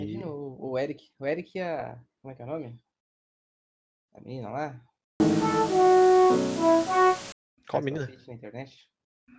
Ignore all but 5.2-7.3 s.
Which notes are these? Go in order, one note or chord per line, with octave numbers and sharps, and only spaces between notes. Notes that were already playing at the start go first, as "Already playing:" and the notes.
Already playing: A1 G#2 D#3 A3 E4
A4
F#4
B2 F#3 A3 C#4
E4
F#4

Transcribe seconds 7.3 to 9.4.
Qual menina? Na internet.